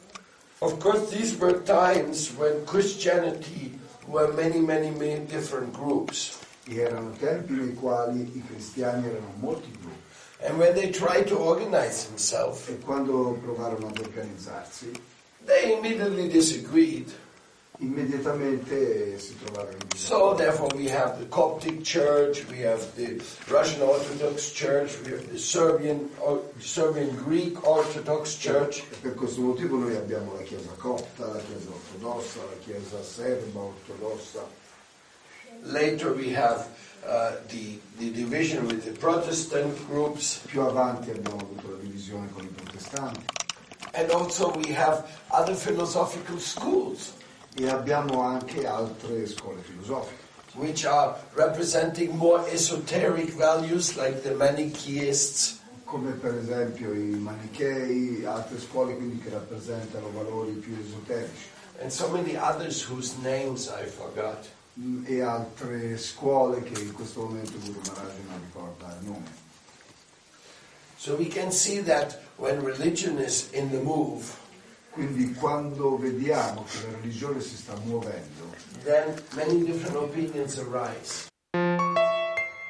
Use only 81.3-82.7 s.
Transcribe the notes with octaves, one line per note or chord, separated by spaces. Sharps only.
F3
C#6
E5
C7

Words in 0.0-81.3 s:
Of course, these were times when Christianity were many, many, many different groups. Erano tempi nei quali i cristiani erano molti gruppi And when they tried to organize themselves, e quando provarono ad organizzarsi, they immediately disagreed. immediatamente si trovarono in So therefore we have the Coptic Church, we have the Russian Orthodox Church, we have the Serbian, or Serbian Greek Orthodox Church. E per questo motivo noi abbiamo la Chiesa copta, la Chiesa ortodossa, la Chiesa serba ortodossa later we have uh, the, the division with the Protestant groups, Più avanti abbiamo avuto la divisione con i protestanti. And also we have other philosophical schools. E abbiamo anche altre scuole filosofiche. Which are representing more esoteric values like the Manichaeists, come per esempio i manichei, altre scuole quindi che rappresentano valori più esoterici. And so many others whose names I forgot. Mm, e altre scuole che in questo momento Guru Maharaj non ricorda il nome. So we can see that when religion is in the move, Quindi quando vediamo che la religione si sta muovendo, then many different opinions arise.